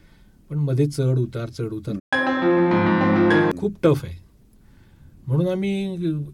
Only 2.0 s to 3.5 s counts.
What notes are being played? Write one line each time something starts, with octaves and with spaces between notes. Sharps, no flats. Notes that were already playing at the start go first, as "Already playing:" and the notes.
C4 G#6
C4
F3
F3
G#2
G#2
C4
F3
D#3 G#6